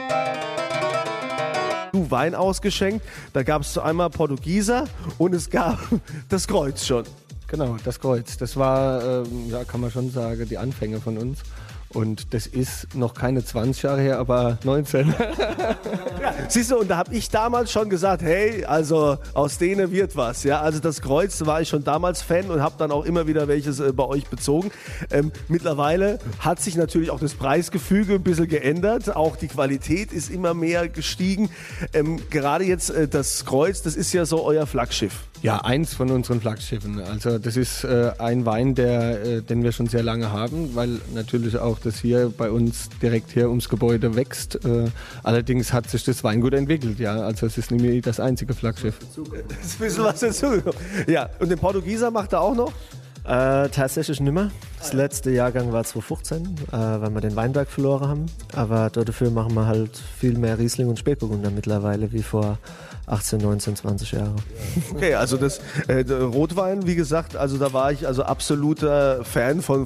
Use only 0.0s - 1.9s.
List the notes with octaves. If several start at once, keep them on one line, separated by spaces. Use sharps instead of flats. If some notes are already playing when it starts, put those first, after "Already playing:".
Already playing: C4
D#3 E4
D#3
D#4
A3
C4 E4
D#3 E4
D#4 F#4
D#3 E4
A3 E4
C4
E4
D#3
A2 D#4 F#4
F#3 E4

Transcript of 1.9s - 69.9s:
du Wein ausgeschenkt. Da gab es einmal Portugieser und es gab das Kreuz schon. Genau, das Kreuz. Das war, ähm, ja, kann man schon sagen, die Anfänge von uns. Und das ist noch keine 20 Jahre her, aber 19. ja, siehst du, und da habe ich damals schon gesagt, hey, also aus denen wird was. Ja, also das Kreuz war ich schon damals Fan und habe dann auch immer wieder welches äh, bei euch bezogen. Ähm, mittlerweile hat sich natürlich auch das Preisgefüge ein bisschen geändert. Auch die Qualität ist immer mehr gestiegen. Ähm, gerade jetzt äh, das Kreuz, das ist ja so euer Flaggschiff. Ja, eins von unseren Flaggschiffen. Also das ist äh, ein Wein, der, äh, den wir schon sehr lange haben, weil natürlich auch das hier bei uns direkt hier ums Gebäude wächst. Äh, allerdings hat sich das Weingut entwickelt, ja. Also es ist mehr das einzige Flaggschiff. Das ist ein bisschen was dazugekommen. Ja, und den Portugieser macht er auch noch? Äh, tatsächlich nimmer. Das letzte Jahrgang war 2015, äh, weil wir den Weinberg verloren haben. Aber dafür machen wir halt viel mehr Riesling und Spätburgunder mittlerweile wie vor 18, 19, 20 Jahre. Okay, also das äh, Rotwein, wie gesagt, also da war ich also absoluter Fan von,